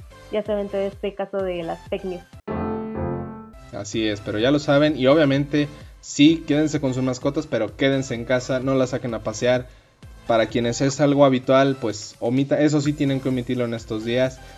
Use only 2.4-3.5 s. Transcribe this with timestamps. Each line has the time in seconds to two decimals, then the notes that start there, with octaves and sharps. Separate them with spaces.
2.47 F1 F2 D3 F3 A3
2.94 F#1 F2 C#3 F3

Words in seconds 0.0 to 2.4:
ya saben todo este caso de las fake.